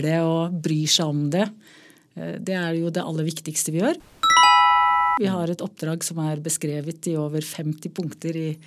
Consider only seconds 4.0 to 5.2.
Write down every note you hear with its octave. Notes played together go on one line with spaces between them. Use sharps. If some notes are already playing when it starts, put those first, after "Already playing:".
E6
B6
B5
G#5